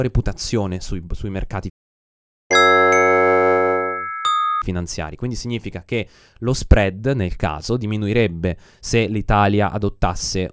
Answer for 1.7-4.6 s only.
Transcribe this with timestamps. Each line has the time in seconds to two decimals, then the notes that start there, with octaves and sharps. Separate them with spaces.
2.51 F#2 E6 G#6 C7
2.92 C#7
4.25 D#6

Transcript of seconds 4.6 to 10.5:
finanziari. Quindi significa che lo spread, nel caso, diminuirebbe se l'Italia adottasse